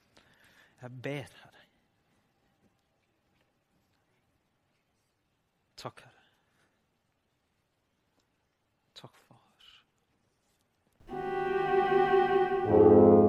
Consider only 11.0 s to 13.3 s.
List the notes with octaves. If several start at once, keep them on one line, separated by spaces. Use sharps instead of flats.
F#4 G4
F2 G#2